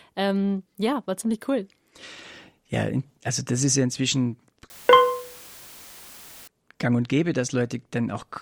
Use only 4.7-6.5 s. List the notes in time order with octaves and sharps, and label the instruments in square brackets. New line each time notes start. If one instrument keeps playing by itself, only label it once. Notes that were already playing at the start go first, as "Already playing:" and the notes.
[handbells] B4 C6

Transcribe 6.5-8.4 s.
gang und gäbe, dass Leute dann auch